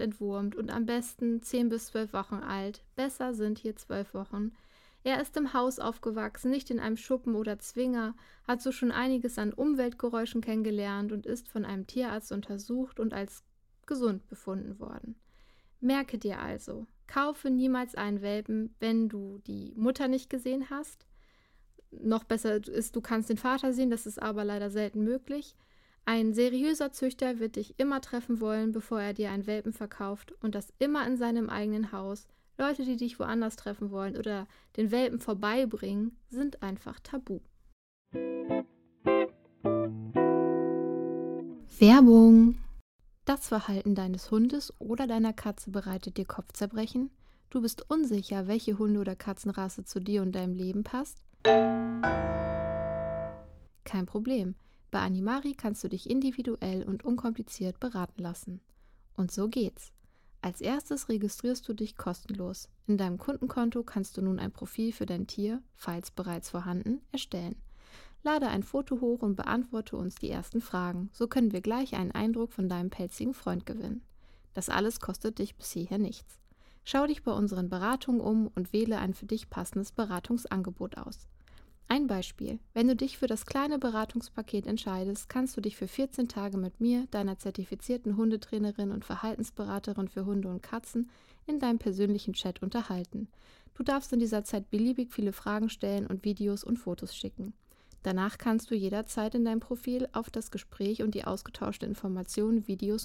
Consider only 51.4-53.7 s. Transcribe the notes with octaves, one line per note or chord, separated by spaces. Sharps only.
A#2 A4 E5 G5
G#1 D#2 E4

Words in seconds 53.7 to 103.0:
Kein Problem. Bei Animari kannst du dich individuell und unkompliziert beraten lassen. Und so geht's. Als erstes registrierst du dich kostenlos. In deinem Kundenkonto kannst du nun ein Profil für dein Tier, falls bereits vorhanden, erstellen. Lade ein Foto hoch und beantworte uns die ersten Fragen. So können wir gleich einen Eindruck von deinem pelzigen Freund gewinnen. Das alles kostet dich bis hierher nichts. Schau dich bei unseren Beratungen um und wähle ein für dich passendes Beratungsangebot aus. Ein Beispiel. Wenn du dich für das kleine Beratungspaket entscheidest, kannst du dich für 14 Tage mit mir, deiner zertifizierten Hundetrainerin und Verhaltensberaterin für Hunde und Katzen, in deinem persönlichen Chat unterhalten. Du darfst in dieser Zeit beliebig viele Fragen stellen und Videos und Fotos schicken. Danach kannst du jederzeit in deinem Profil auf das Gespräch und die ausgetauschten Informationen, Videos